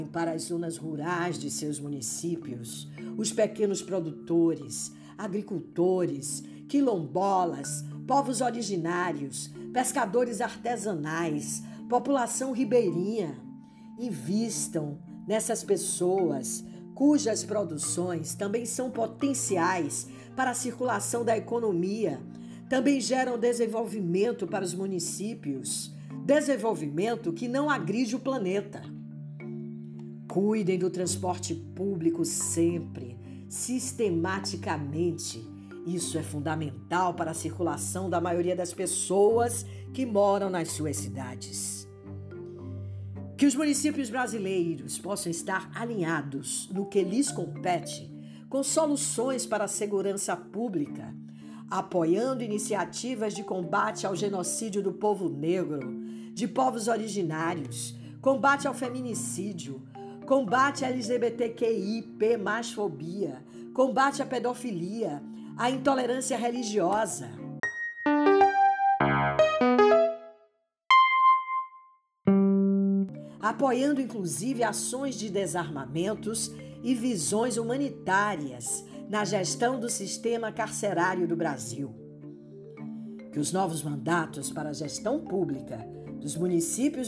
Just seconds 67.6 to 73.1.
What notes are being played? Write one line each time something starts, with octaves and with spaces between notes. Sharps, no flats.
A#6
D4
G4
G5
C#2
D#5
B3
G#4
E5
C6
G3